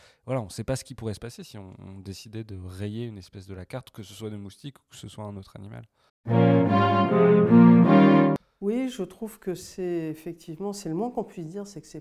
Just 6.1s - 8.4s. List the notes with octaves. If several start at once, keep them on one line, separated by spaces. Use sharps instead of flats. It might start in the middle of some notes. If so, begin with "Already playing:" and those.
A#2 F3 A#3 C#4
G#2 G3 C#4 F4
C3 F3 G#3
A#2 F3 A#3
D#3 G3 C#4 F4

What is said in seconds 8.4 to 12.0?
Oui, je trouve que c'est effectivement, c'est le moins qu'on puisse dire, c'est que c'est